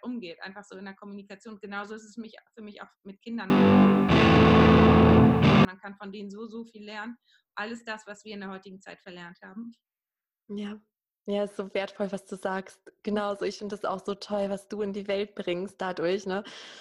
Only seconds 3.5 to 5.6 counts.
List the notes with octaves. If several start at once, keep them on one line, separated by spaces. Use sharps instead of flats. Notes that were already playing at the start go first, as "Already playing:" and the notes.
Already playing: G3 B3 D4 G4 B4
E2 C3 E3 A3
D3 G3 A#3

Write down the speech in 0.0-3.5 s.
umgeht. Einfach so in der Kommunikation. Genauso ist es mich, für mich auch mit Kindern.